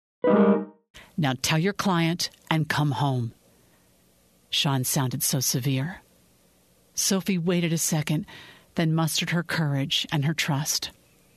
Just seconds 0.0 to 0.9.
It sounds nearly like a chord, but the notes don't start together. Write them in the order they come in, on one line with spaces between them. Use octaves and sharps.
B4 D#4 G3 G#3 A#4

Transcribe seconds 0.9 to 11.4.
Now tell your client and come home. Sean sounded so severe. Sophie waited a second, then mustered her courage and her trust.